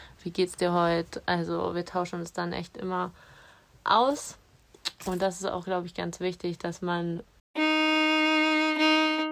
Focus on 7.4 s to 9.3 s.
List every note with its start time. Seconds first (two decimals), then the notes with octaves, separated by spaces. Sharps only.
7.57 D#4
8.78 D#4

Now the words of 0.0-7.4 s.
wie geht's dir heute? Also wir tauschen uns dann echt immer aus. Und das ist auch, glaube ich, ganz wichtig, dass man